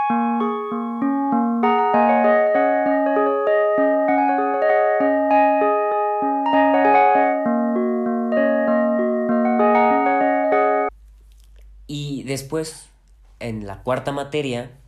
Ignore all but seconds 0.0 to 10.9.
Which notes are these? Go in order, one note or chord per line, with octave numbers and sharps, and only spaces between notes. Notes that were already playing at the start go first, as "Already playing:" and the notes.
Already playing: G#5 C#6
A#3
G#4 G#5 C#6
A#3
C#4
A#3
G#4 F#5 A#5
F#5 A#5
A#3 D#5 G#5
C#5 F#5
G#4 D#5
D#5
C#4 C#5 F#5
C#4 D#5
C#5
G#4
C#5
G#4 D#5
C#4 D#5
C#4 F#5
G#5
C#5 F#5
G#4
C#5
D#5
G#4 C#5 F#5
C#4 D#5
C#4 D#5 G#5
G#4
G#4
C#4
A#5
C#4 D#5 G#5
C#5 F#5
G#4 G#5
C#5 F#5
C#4 D#5
A#3
F#4
A#3
D#5
C#4 C#5
A#3 D#5
F#4
A#3 D#5
F#5
G#4 D#5 G#5
F#5 A#5
C#4
C#5 F#5
C#4 D#5
D#5
G#4 C#5 F#5